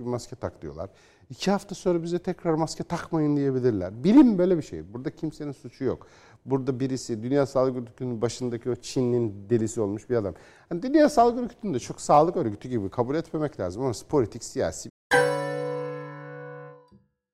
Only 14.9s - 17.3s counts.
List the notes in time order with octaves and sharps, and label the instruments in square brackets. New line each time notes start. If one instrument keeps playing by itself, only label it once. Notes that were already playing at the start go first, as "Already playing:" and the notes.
[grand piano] D3 C#5 A6 [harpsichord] B4 [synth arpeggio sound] G5 B5 G6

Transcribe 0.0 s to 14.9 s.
gibi maske tak diyorlar. İki hafta sonra bize tekrar maske takmayın diyebilirler. Bilim böyle bir şey. Burada kimsenin suçu yok. Burada birisi Dünya Sağlık Örgütü'nün başındaki o Çin'in delisi olmuş bir adam. Yani Dünya Sağlık Örgütü'nü de çok sağlık örgütü gibi kabul etmemek lazım. Ama politik, siyasi